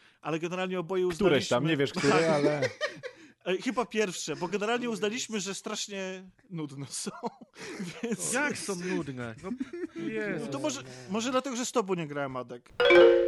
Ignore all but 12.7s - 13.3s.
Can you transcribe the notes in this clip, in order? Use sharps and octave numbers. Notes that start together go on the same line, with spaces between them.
B4
C#5
F4
C5
A#4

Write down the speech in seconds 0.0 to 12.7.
ale generalnie oboje uznaliśmy... któreś tam, nie wiesz które, ale... E, Chyba pierwsze, bo generalnie uznaliśmy, że strasznie nudne są. Więc... Jak są nudne. No. No to może, może dlatego, że z tobą nie grałem, Adek.